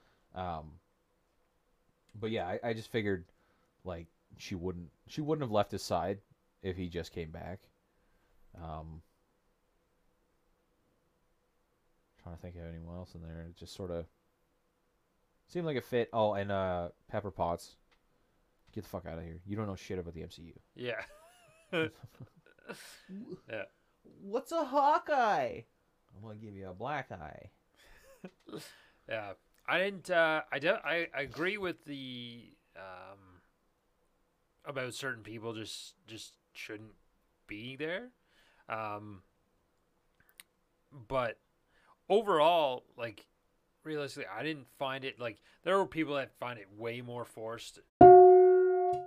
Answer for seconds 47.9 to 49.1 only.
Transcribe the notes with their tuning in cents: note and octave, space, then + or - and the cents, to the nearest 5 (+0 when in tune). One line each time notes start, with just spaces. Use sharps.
F#4 -5 F5 +30